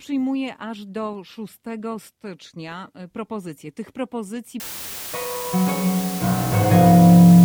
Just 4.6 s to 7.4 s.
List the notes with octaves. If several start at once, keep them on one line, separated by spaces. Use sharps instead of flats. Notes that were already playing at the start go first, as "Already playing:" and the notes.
B4 D#5 A#5 C#6
F#3
G#3 C#4 G#4 C#5
F#1 B1
A1 G#2 B2 C5 C#5 F#5
C2 F3 B3 D#5 A#5 G#6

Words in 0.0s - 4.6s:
przyjmuje aż do 6 stycznia y, propozycje. Tych propozycji